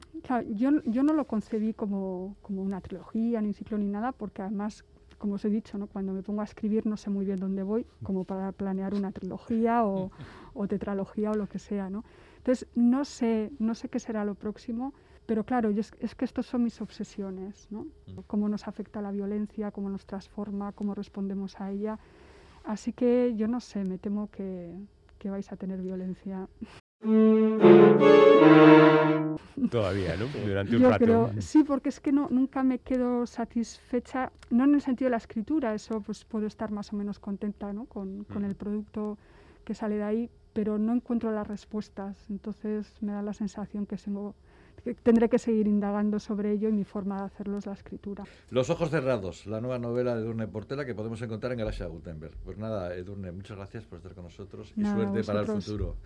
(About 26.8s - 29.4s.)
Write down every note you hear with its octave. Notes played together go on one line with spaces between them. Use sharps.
A3
D3 F3 F#3 G#3
D4 G#4 A4 C#5
D#3 E4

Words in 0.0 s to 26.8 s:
claro, yo, yo no lo concebí como, como una trilogía, ni un ciclo, ni nada, porque además como os he dicho, ¿no? cuando me pongo a escribir no sé muy bien dónde voy, como para planear una trilogía o, o tetralogía o lo que sea. ¿no? Entonces, no sé, no sé qué será lo próximo, pero claro, es, es que estos son mis obsesiones, ¿no? Cómo nos afecta la violencia, cómo nos transforma, cómo respondemos a ella. Así que yo no sé, me temo que, que vais a tener violencia.